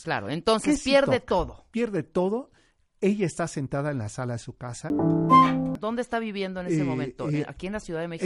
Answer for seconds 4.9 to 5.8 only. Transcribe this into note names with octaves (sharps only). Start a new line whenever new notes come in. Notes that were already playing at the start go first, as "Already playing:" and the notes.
Already playing: G2 A3
E3
C4 C6